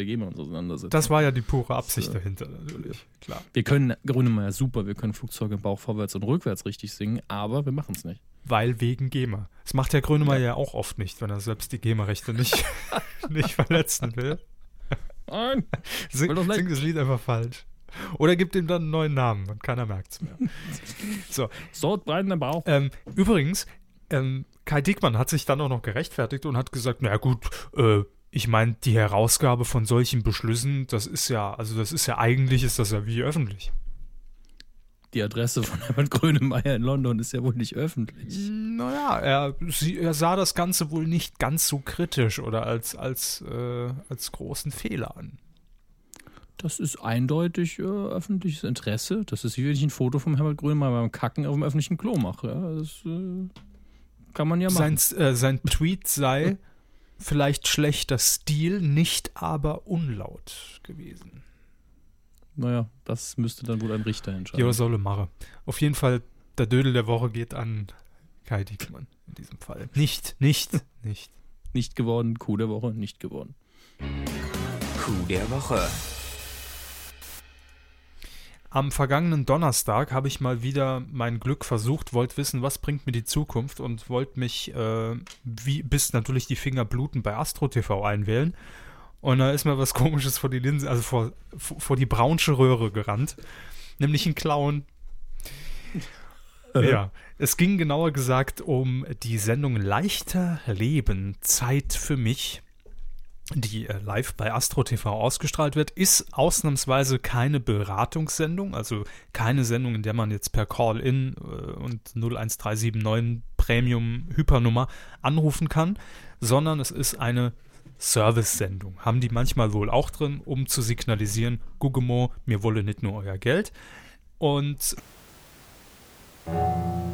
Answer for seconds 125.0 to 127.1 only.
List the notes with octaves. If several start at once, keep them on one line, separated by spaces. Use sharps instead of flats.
E2
F2
A#2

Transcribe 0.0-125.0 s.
GEMA uns auseinandersetzen. Das war ja die pure Absicht So. dahinter, natürlich. Klar. wir können, Grünemeyer, super, wir können Flugzeuge im Bauch vorwärts und rückwärts richtig singen, aber wir machen es nicht. Weil wegen GEMA. Das macht der Grönemeyer ja. auch oft nicht, wenn er selbst die GEMA-Rechte nicht, nicht verletzen will. Nein. Sing, singt das Lied einfach falsch. Oder gibt ihm dann einen neuen Namen und keiner merkt es mehr. So, Sodbreiten im Bauch. ähm, übrigens, ähm, Kai Dickmann hat sich dann auch noch gerechtfertigt und hat gesagt, na gut, äh, ich meine, die Herausgabe von solchen Beschlüssen, das ist ja, also das ist ja eigentlich, ist das ja wie öffentlich. Die Adresse von Herbert Grönemeyer in London ist ja wohl nicht öffentlich. Naja, er, sie, er sah das Ganze wohl nicht ganz so kritisch oder als, als, äh, als großen Fehler an. Das ist eindeutig äh, öffentliches Interesse. Das ist wie wenn ich ein Foto vom Herbert Grönemeyer beim Kacken auf dem öffentlichen Klo mache. Ja, das äh, kann man ja machen. Sein, äh, sein Tweet sei vielleicht schlechter Stil, nicht aber unlaut gewesen. naja, das müsste dann wohl ein Richter entscheiden. Ja, solle mache. Auf jeden Fall, der Dödel der Woche geht an Kai Diekmann in diesem Fall. Nicht, nicht, nicht. Nicht geworden, Coup der Woche, nicht geworden. Coup der Woche. Am vergangenen Donnerstag habe ich mal wieder mein Glück versucht, wollte wissen, was bringt mir die Zukunft und wollte mich äh, wie, bis natürlich die Finger bluten bei Astro TV einwählen. Und da ist mir was komisches vor die Linse, also vor, vor die braunsche Röhre gerannt. Nämlich ein Clown. ja, es ging genauer gesagt um die Sendung Leichter Leben, Zeit für mich, die äh, live bei Astro TV ausgestrahlt wird, ist ausnahmsweise keine Beratungssendung, also keine Sendung, in der man jetzt per Call-In äh, und 01379 Premium Hypernummer anrufen kann, sondern es ist eine Service-Sendung. Haben die manchmal wohl auch drin, um zu signalisieren, Guggemo, mir wolle nicht nur euer Geld. Und